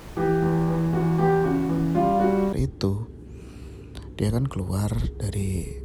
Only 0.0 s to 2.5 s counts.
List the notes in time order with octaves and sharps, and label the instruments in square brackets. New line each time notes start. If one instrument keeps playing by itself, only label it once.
[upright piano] E3 G4
E2
E3
E2 F#4
E2 G4
C#3 F#4
E3
G3 F4
G3 F#4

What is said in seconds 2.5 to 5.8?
itu dia kan keluar dari